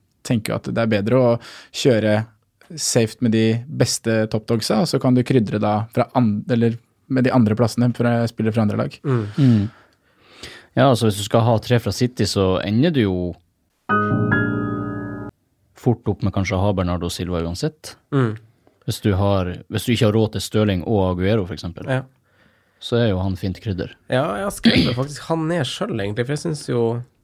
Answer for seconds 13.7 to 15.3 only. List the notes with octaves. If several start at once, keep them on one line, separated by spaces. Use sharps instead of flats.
G#2 D#6 F#6
A#1
A#1 F6 G#6